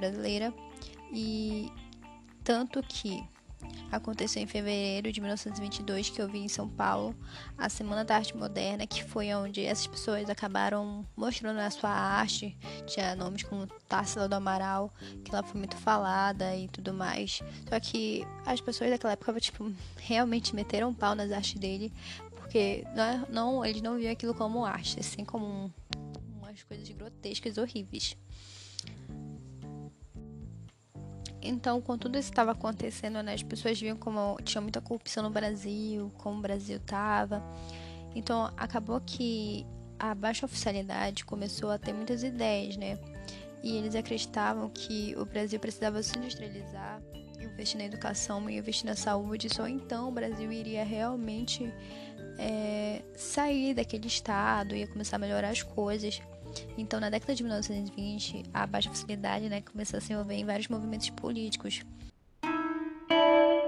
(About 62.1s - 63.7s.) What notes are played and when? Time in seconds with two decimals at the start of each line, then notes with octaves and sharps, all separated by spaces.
62.43 D#4 E4
63.10 D4 E4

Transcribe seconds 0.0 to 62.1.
brasileira. E tanto que aconteceu em fevereiro de 1922 que eu vi em São Paulo a Semana da Arte Moderna, que foi onde essas pessoas acabaram mostrando a sua arte. Tinha nomes como Társila do Amaral, que ela foi muito falada e tudo mais. Só que as pessoas daquela época tipo realmente meteram um pau nas artes dele, porque não, é, não eles não viam aquilo como arte, assim como um, umas coisas grotescas, horríveis. Então, quando tudo isso estava acontecendo, né, as pessoas viam como tinha muita corrupção no Brasil, como o Brasil estava. Então, acabou que a baixa oficialidade começou a ter muitas ideias, né? E eles acreditavam que o Brasil precisava se industrializar, investir na educação e investir na saúde, só então o Brasil iria realmente é, sair daquele estado, ia começar a melhorar as coisas. Então, na década de 1920, a baixa facilidade né, começou a se envolver em vários movimentos políticos,